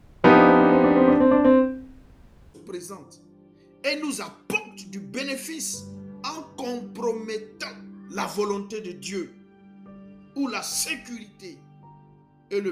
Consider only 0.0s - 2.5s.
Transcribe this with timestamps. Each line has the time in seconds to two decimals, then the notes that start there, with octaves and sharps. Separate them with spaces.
0.24 F3 B3 C4 D#4 G4
0.36 D4
0.48 C4
0.59 D4
0.72 C4
0.84 D4
0.96 C4
1.08 D4
1.20 C4
1.31 D4
1.45 C4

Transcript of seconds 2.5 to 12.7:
présente et nous apporte du bénéfice en compromettant la volonté de Dieu la sécurité et le